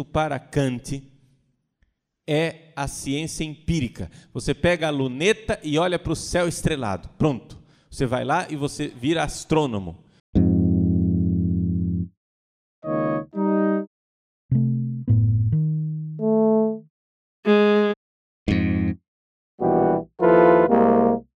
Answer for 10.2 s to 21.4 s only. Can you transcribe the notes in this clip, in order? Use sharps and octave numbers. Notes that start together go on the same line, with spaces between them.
F2 G#2
C#2 D#3 A#3 C#5 D#5
G3 D#4
C3 A3
F#1 A2 B3
D#3
A3
G#3
F2 G#2
A#1 B2 E3 G3 F#4 G4
D#2 F3 E4 F4 A4 B4
C2 C3 G#3 A#3